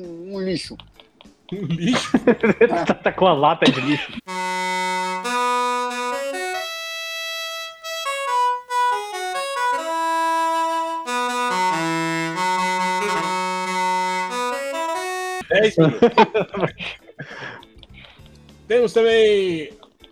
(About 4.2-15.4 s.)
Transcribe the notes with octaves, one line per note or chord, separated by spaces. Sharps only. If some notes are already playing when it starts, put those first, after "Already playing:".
F#3
B3
B3
C#4
F#4
E5
E5
C#5
B4
B4
G#4
F#4
C#5
B4
C#4
E4
B3
B3
F#3
E3
F#3
F#3
F#3
G#3
F#3
E3
F#3
F#3
B3
C#4
E4
E4
F#4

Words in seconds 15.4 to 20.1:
10 minutos. Temos também